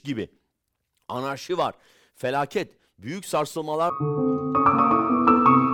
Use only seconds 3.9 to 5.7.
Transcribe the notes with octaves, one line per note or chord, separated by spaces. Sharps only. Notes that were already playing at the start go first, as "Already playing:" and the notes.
Already playing: C#6 D#6
D3
C4
C4
C#4 C#6 D#6
D6 E6
A#3
C#6 D#6
E4 C#6 D#6
B3
B3 D6 E6
C3 C#6 D#6